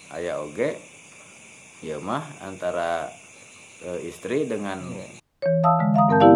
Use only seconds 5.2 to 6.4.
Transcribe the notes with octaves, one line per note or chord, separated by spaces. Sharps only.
E3 C#5
E5 F5 A5 D#6 E6
D3 G#3
E5 F5 A#5 D#6
G2 C4 A#4 A5 G6
B3 E4 G4 D5 F5 A5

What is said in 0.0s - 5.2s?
aya oge ya mah antara e, istri dengan Iya.